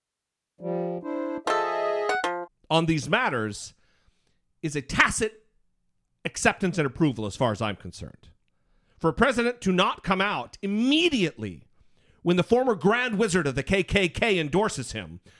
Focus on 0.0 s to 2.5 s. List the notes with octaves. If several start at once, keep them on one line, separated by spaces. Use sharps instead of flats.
F3 G3
D4 E4 C5
F3 G#4 A4 D#5 E5
F#5
F3